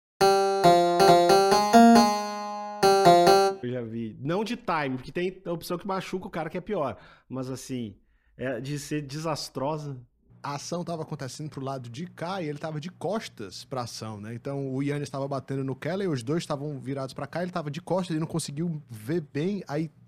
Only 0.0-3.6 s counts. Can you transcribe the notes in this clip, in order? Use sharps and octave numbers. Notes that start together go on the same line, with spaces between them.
G3
F3
G3
F3
G3
G#3
A#3
G#3
G3
F3
G3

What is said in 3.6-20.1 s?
eu já vi. Não de time, porque tem opção que machuca o cara que é pior. Mas, assim, é de ser desastrosa. a ação estava acontecendo pro lado de cá e ele estava de costas pra ação, né? Então o Yannis estava batendo no Kelly, os dois estavam virados pra cá, ele estava de costas e não conseguiu ver bem, aí